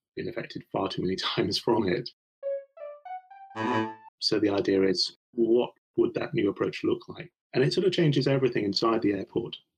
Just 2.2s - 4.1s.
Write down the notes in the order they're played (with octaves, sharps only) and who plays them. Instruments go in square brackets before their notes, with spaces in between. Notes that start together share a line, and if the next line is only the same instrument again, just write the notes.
[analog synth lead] C#5
E5
D5
F#5
G5
G5
[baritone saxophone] A2 [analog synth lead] A5
[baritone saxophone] B2
A2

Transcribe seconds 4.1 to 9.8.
So the idea is, what would that new approach look like? And it sort of changes everything inside the airport.